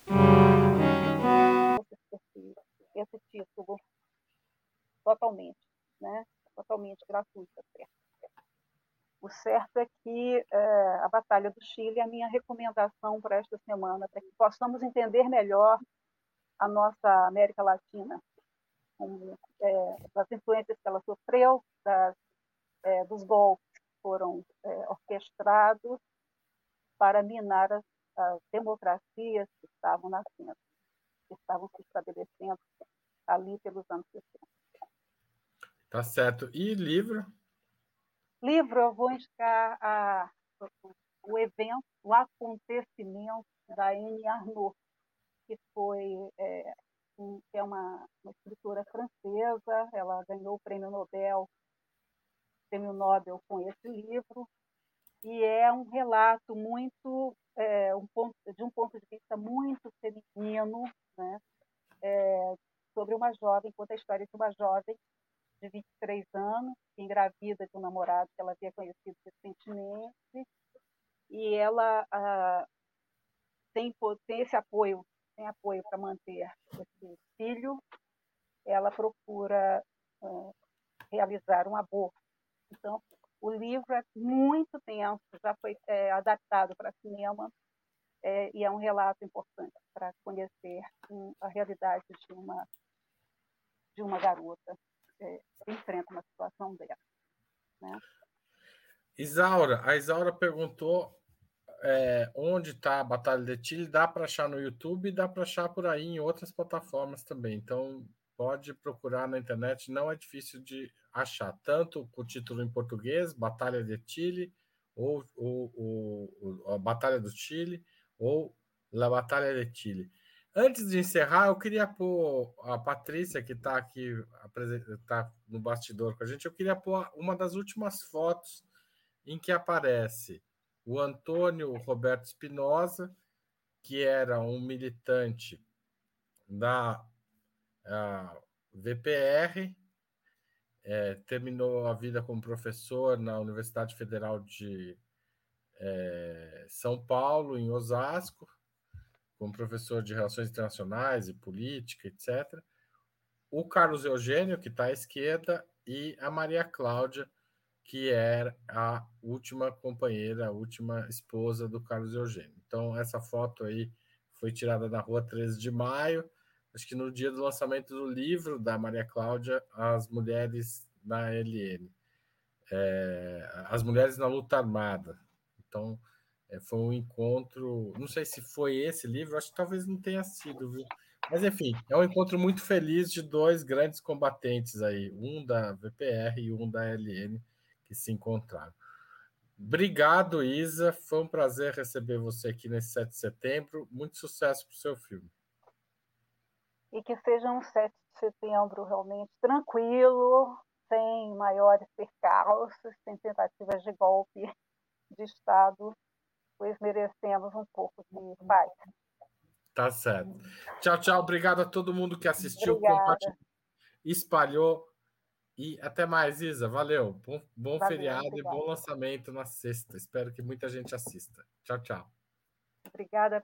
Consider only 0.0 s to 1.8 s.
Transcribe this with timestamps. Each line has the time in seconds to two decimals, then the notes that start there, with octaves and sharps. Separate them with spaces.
0.11 F#2 C#3 G3
0.75 D#3 C#4
1.21 B3 F#4